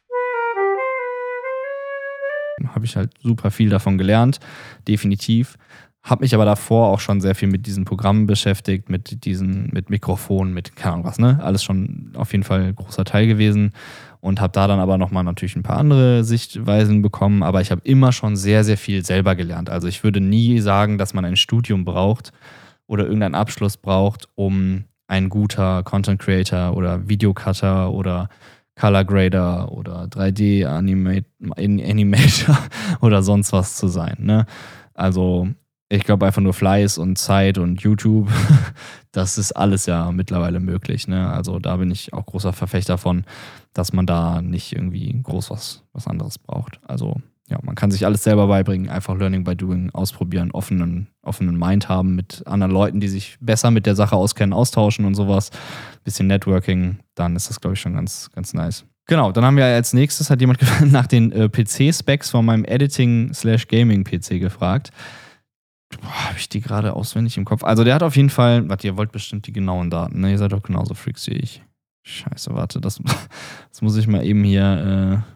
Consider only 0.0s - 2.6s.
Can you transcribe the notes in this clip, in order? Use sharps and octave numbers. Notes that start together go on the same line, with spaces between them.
B4
A#4
G4
C5
B4
C5
C#5
C#5
D5